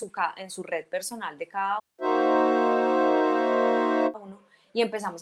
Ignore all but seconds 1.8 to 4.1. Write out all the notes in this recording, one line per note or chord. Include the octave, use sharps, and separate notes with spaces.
A#3 D#4 F#4 C5 E5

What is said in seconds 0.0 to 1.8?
su, en su red personal de cada